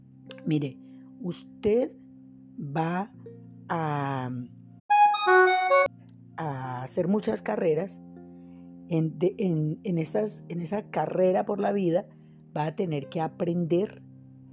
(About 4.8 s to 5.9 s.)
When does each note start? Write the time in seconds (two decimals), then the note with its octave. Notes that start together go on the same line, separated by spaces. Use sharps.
4.90 G#5
5.14 D#6
5.27 F#4
5.47 F#5
5.70 C#5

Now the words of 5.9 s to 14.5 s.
hacer muchas carreras, en, en, en esa carrera por la vida va a tener que aprender